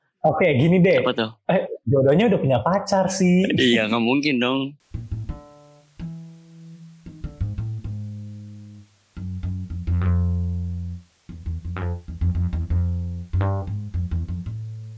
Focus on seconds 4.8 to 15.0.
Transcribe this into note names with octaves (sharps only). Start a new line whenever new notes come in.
A#2
A2
D3
E3
D#3
D3
G#2
A2
G#2
F#2
F#2
F2
F2
F#2
F2
E2
E2
F2
F#2
F2
E2
F2
F2
E2
F2
F#2
G2
G#2
F2
E2
F2
A2